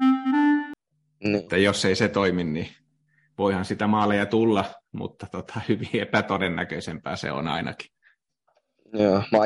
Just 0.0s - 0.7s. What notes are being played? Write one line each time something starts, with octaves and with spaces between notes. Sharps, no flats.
C4
C4
D4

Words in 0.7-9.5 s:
Niin. Että jos ei se toimi, niin voihan sitä maaleja tulla, mutta tota, hyvin epätodennäköisempää se on ainakin. Joo, mä oon